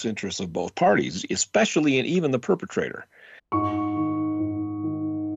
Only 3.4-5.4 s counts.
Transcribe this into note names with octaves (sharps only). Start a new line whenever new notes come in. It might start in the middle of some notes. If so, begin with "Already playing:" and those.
G#2 C#6
D#3
G#2
D#3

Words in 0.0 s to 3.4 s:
interests of both parties, especially and even the perpetrator.